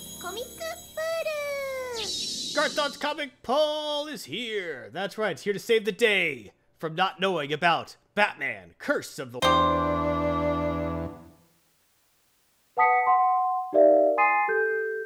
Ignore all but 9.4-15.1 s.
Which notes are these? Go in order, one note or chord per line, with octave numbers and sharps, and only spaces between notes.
E2 D4 G4 C5
B4 F#5 A5 D#6 B6 C#7
F#5 C6
D#4 G4 A#4 D5 E5 F5
G#5 C6 D#6 A6 C7 D#7
G4 A4 G6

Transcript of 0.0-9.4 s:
コミックプール Garthon's comic Paul is here. That's right, here to save the day from not knowing about Batman: Curse of the